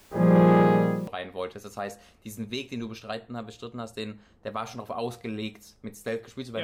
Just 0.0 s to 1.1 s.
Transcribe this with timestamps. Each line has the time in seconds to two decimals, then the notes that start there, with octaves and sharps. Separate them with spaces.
0.14 A#2 D#3 F3 G3 G#4